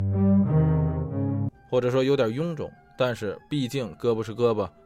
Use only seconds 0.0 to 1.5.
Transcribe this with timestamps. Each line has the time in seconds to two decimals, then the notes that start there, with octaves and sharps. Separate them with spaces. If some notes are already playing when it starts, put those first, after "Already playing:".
Already playing: G2
0.13 G3
0.45 E2 C3 D#3
1.08 G#2 C#3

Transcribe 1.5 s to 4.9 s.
或者说有点臃肿。但是毕竟胳膊是胳膊，